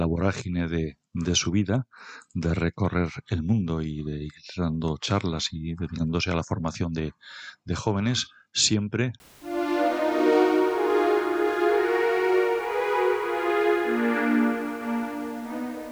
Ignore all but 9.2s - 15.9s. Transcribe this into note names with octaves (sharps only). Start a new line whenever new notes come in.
D4 F4
B3 D#4
F#4 A#4
F4 G#4
D#4 F#4
F4 G#4
F#4 A#4
A#4 D5
G#4 B4
F#4 A#4
F4 G#4
F4 G#4
A#3 D4
A#3 D4
B3 D#4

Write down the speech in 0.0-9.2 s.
vorágine de de su vida, de recorrer el mundo y de ir dando charlas y dedicándose a la formación de, de jóvenes, siempre,